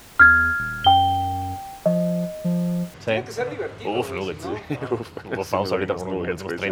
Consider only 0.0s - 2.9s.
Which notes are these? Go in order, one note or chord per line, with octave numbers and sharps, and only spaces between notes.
E2 F6 G#6
D#1
F#2 G5 G7
F3 D#5
F3